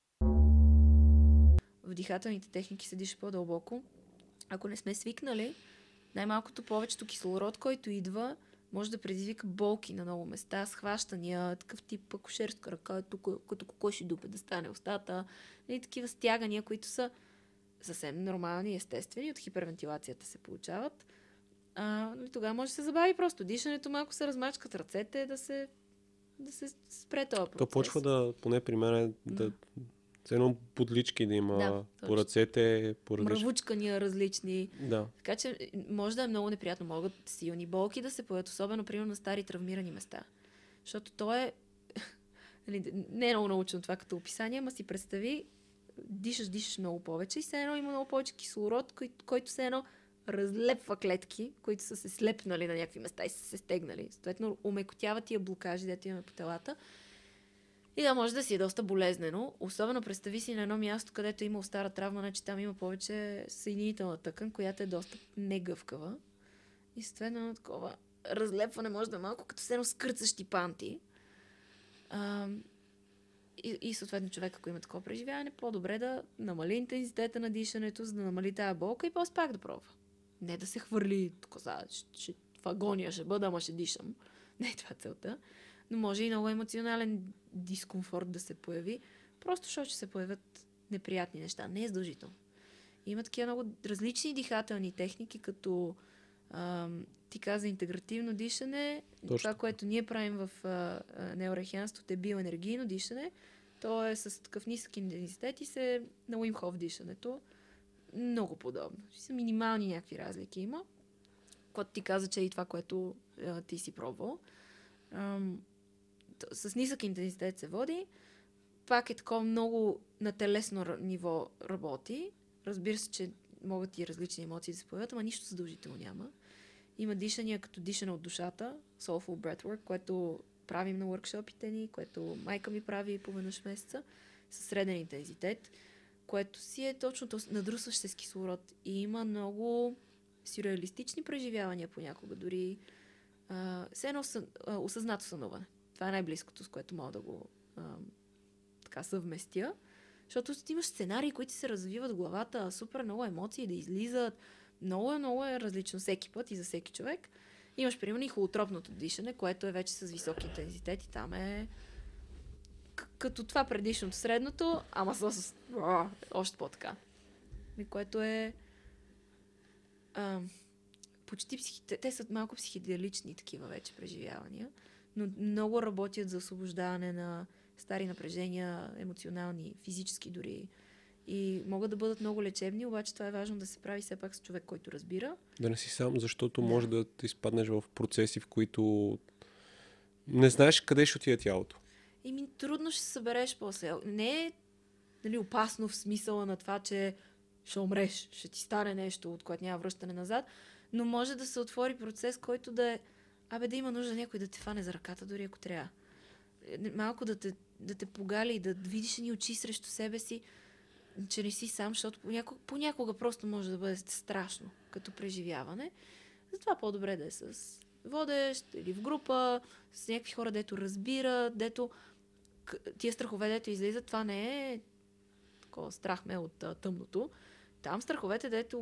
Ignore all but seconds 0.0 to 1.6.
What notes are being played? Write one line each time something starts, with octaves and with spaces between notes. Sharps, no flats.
D2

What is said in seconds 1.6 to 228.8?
в дихателните техники се диша по-дълбоко. Ако не сме свикнали, най-малкото повечето кислород, който идва, може да предизвика болки на много места, схващания, такъв тип акушерска ръка, тук, като кокоши дупе да стане устата, и такива стягания, които са съвсем нормални естествени, от хипервентилацията се получават. А, и тогава може да се забави просто дишането, малко се размачкат ръцете, да се, да се спре този процес. То почва да, поне при мен, да, все едно подлички да има Да, по ръцете, по различни. Мравучкания различни. Да. Така че може да е много неприятно. Могат силни болки да се появят, особено примерно на стари травмирани места. Защото то е... нали, не е много научно това като описание, ама си представи, дишаш, дишаш много повече и все едно има много повече кислород, кой, който все едно разлепва клетки, които са се слепнали на някакви места и са се стегнали. Съответно, умекотява тия блокажи, дето имаме по телата. И да, може да си е доста болезнено. Особено представи си на едно място, където има стара травма, значи там има повече съединителна тъкан, която е доста негъвкава. И съответно такова разлепване може да е малко като се едно скърцащи панти. И, и съответно човек, ако има такова преживяване, по-добре да намали интензитета на дишането, за да намали тази болка и после пак да пробва. Не да се хвърли коза, ще, ще, в агония ще бъда, ама ще дишам. Не е това целта. Но може и много емоционален дискомфорт да се появи, просто защото ще се появят неприятни неща. Не е задължително. Има такива много различни дихателни техники, като ти каза интегративно дишане. Точно това, което ние правим в а, а, неорехианството е биоенергийно дишане. То е с такъв нисък интензитет и се на Уимхов дишането. Много подобно. Са минимални някакви разлики има. Което ти каза, че е и това, което а, ти си пробвал. Т- с нисък интензитет се води. Пак е такова много на телесно ниво работи. Разбира се, че могат и различни емоции да се появят, ама нищо задължително няма. Има дишания като дишане от душата, Soulful Breathwork, което правим на workshopите ни, което майка ми прави по веднъж месеца, със среден интензитет, което си е точно то надрусващ се с кислород. И има много сюрреалистични преживявания понякога, дори а, все едно съ, а, осъзнато сънуване. Това е най-близкото, с което мога да го а, така съвместя. Защото имаш сценарии, които се развиват в главата, супер много емоции да излизат. Много е, много е различно всеки път и за всеки човек. Имаш, примерно, и холотропното дишане, което е вече с висок интензитет и там е като това предишното, средното, ама с, още по-така. Което е а, почти психи... те, са малко психоделични такива вече преживявания, но много работят за освобождаване на стари напрежения, емоционални, физически дори. И могат да бъдат много лечебни, обаче това е важно да се прави все пак с човек, който разбира. Да не си сам, защото Да. може да ти изпаднеш в процеси, в които не знаеш къде ще отиде тялото. И ми трудно ще се събереш после. Не е нали, опасно в смисъла на това, че ще умреш, ще ти стане нещо, от което няма връщане назад, но може да се отвори процес, който да е, абе да има нужда някой да те фане за ръката, дори ако трябва. Е, Малко да те, да те погали и да видиш ни очи срещу себе си, че не си сам, защото понякога, понякога просто може да бъде страшно като преживяване. Затова по-добре да е с водещ или в група, с някакви хора, дето разбират, дето тия страхове, дето излизат, това не е такова страх ме от а, тъмното. Там страховете, дето